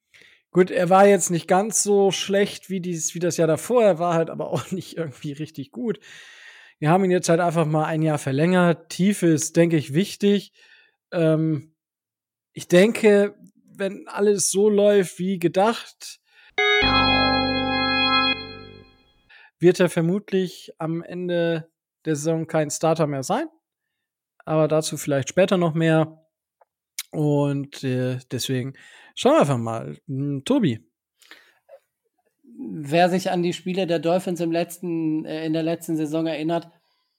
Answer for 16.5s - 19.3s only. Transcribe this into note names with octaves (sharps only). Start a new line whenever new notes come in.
G#4 F#5
G1 C4 G#5